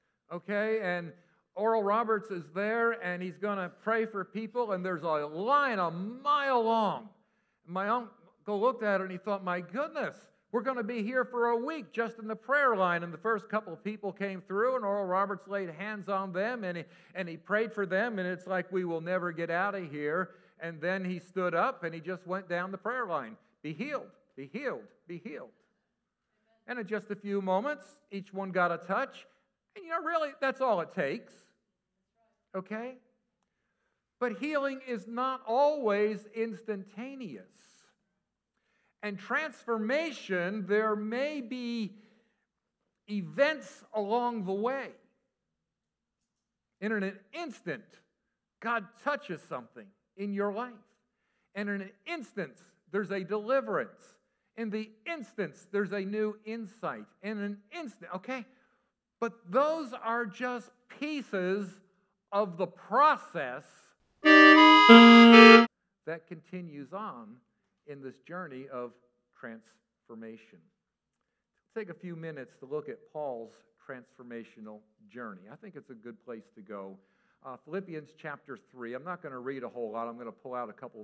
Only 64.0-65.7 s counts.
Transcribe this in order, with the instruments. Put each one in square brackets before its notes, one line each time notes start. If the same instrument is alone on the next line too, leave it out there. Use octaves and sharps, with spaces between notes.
[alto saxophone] D#4 [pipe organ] G4 D5
[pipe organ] G#4 B5
[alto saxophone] A#3
[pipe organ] G4 A4 G#5